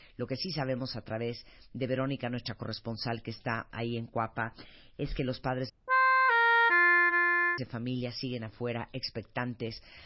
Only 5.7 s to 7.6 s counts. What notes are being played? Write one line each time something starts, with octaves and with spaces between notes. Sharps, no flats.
C5
A#4
F4
F4